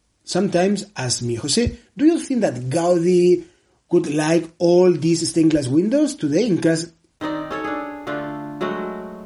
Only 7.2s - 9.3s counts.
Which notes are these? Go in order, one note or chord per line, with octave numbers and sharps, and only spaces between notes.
D#3 C4 D#4 D5
C#4 A4 C#5
D4 G#4
D3 A3 D4 F4
F#3 G#3 A3 F#4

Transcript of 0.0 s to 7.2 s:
sometimes ask me, Jose, do you think that Gaudi could like all these stained glass windows today in case,